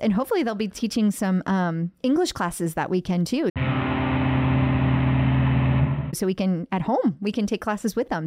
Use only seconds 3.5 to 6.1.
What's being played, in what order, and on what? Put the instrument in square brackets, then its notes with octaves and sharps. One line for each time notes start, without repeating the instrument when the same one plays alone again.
[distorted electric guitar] D2 C3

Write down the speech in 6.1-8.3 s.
So we can, at home, we can take classes with them.